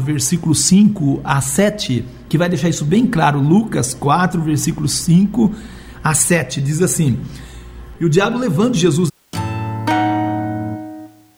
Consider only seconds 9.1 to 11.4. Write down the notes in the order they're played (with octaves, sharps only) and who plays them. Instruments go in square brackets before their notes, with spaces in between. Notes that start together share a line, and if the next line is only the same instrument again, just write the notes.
[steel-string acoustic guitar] F#2 A2 A5
[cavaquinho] D#4 F#5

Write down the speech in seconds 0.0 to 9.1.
versículo 5 a 7, que vai deixar isso bem claro. Lucas 4, versículo 5 a 7, diz assim: e o diabo, levando Jesus